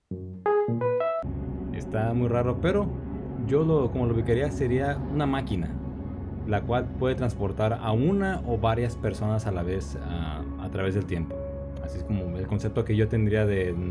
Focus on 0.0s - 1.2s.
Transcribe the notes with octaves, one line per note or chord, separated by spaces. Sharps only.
F#2
G#4
A#2
B4
E5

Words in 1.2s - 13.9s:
Está muy raro, pero yo lo como lo ubicaría sería una máquina la cual puede transportar a una o varias personas a la vez a, través del tiempo. Así es como el concepto que yo tendría de,